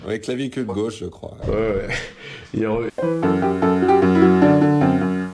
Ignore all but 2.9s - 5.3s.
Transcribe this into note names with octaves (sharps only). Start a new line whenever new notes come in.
C5
E3 B4
F#2 A4
F#2 G4
F#2 A4
F#3
G4
F#2
E4
F#3
D3 D4
D3
F#2 C4
F#2